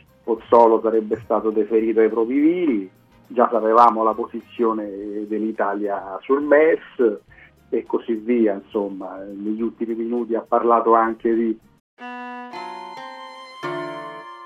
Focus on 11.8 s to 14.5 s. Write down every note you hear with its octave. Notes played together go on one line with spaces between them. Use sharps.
B3
F#3 F4 A5 A#5 C6
C4
D3 E3 A3 F4 C#5 D5 A#5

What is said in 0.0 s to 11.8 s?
Pozzolo sarebbe stato deferito ai propri vili, già sapevamo la posizione dell'Italia sul MES e così via, insomma, negli ultimi minuti ha parlato anche di,